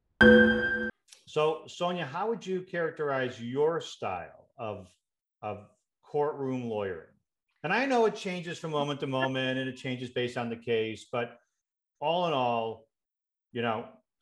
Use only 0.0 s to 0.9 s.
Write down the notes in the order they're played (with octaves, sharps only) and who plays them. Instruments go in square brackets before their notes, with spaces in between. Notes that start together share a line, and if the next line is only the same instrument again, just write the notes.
[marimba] A3 F4 B4 [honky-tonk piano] G6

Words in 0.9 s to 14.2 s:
so, Sonia, how would you characterize your style of, of courtroom lawyering? And I know it changes from moment to moment and it changes based on the case, but all in all, you know,